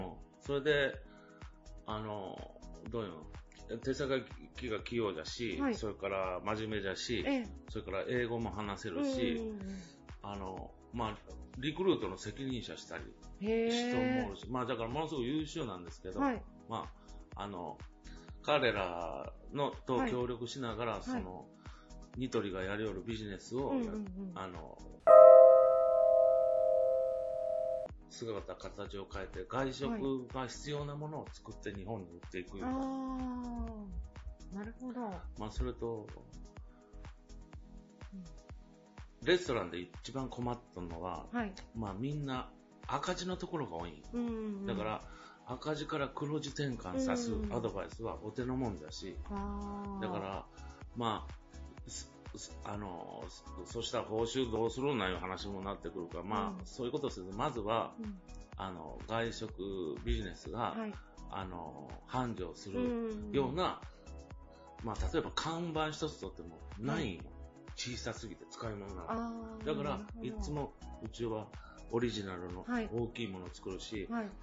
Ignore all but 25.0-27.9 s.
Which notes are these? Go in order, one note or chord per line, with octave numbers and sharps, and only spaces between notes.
C5 D#5 E5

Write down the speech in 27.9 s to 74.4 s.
姿、形を変えて、外食が必要なものを作って日本に売っていくような、ああ、なるほど。まあそれと、レストランで一番困ったのは、はい。まあみんな赤字のところが多いうんうん。だか、ら、赤字から黒字転換さすうんアドバイスはお手のもんだし。だから、まあ、あの、そそしたら報酬どうするんないう話もなってくるから、まあ、うんそういうことをすると、まずは、うん、あの、外食ビジネスが、はい。あの、繁盛すうるんような、まあ、例えば看板一つとってもない。小さすぎて使い物なの。だからいつ。もうちはオリジナルのはい大きいものを作るし、はい。